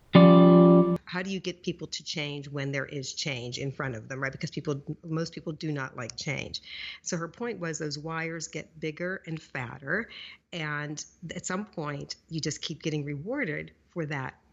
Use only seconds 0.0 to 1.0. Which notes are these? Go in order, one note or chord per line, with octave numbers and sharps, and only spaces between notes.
F3 G3 C#4 F4 D5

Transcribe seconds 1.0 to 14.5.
How do you get people to change when there is change in front of them, right? Because people, most people do not like change. So her point was those wires get bigger and fatter, and at some point you just keep getting rewarded for that.